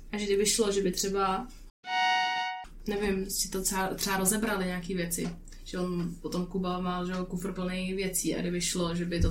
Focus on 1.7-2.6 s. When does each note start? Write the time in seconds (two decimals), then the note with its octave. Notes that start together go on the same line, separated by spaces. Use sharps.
1.88 F#5 A#5